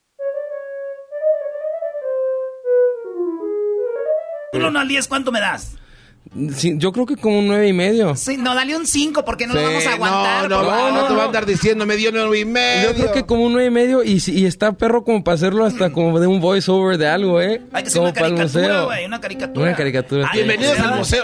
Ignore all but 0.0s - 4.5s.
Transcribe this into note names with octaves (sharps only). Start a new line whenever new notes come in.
C#5
D5
C#5
D5
D#5
D5
C#5
D5
D#5
E5
D5
D5
C5
B4
A#4
F#4
F4
E4
G#4
B4
A#4
C#5
D#5
E5
D5